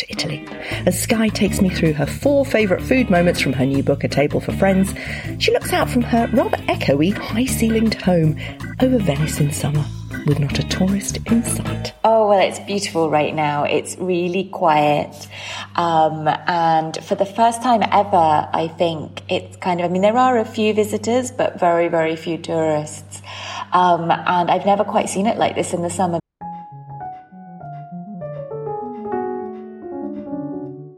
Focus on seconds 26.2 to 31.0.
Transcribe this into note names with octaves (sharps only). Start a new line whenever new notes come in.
F3 G#5
C#3
C#3 G#5
F#5
F#3
F3
D3 F5
F3
G#3
F3
D3 D5
C#5
D3 A4
G#4
B3
A3
G#4
B3 F#4
B3
A3
F4
C#4
G#3 D4
D4
C#4
F3 D4
D3
F3 F#4
C#3
D3